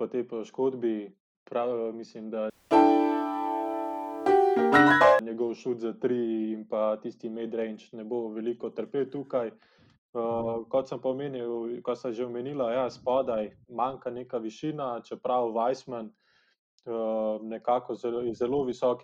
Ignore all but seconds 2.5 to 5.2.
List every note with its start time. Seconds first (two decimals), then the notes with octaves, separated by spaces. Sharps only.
2.71 D4 E4 A4 G5 A5
4.26 F#4 G4
4.56 A#3 G4
4.72 C#3 D4 F#5 E6 F#6 A#6
4.87 B5 F#6 G#6
5.01 C5 D5 E5 G#5 C6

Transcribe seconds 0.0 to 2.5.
po tej poškodbi. Prav, mislim, da